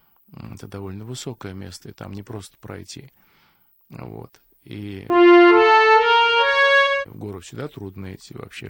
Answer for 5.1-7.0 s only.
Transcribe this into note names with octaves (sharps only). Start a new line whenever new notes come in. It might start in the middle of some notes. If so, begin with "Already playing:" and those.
Already playing: F4
A4
A#4
C#5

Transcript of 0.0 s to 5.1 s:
это довольно высокое место, и там не просто пройти. Вот. И